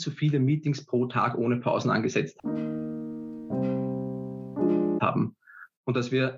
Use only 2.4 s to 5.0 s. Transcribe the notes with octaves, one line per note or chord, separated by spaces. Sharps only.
D#3 A#3 D#4
C3 G3 C4
F3 G#3 D4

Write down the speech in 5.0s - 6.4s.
haben. Und dass wir,